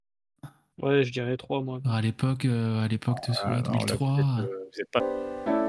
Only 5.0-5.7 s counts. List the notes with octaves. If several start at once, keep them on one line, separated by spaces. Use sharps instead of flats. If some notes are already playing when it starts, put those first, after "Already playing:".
Already playing: B3 D4 G4 C5
A3 C#4 E4 A4 D5